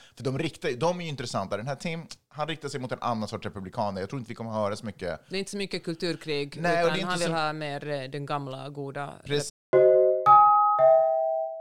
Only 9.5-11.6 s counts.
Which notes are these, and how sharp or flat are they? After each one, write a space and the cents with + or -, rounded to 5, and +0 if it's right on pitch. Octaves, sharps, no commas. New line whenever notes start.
F#4 +25 C5 +0 D#5 +0
G#5 -5 D#6 +25
E5 -30 G5 +0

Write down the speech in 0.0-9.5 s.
För de, riktar, de är ju intressanta. Den här Tim, han riktar sig mot en annan sorts republikaner. Jag tror inte vi kommer höra så mycket Det är inte så mycket kulturkrig, Nej, utan han vill så- ha mer eh, den gamla, goda Precis.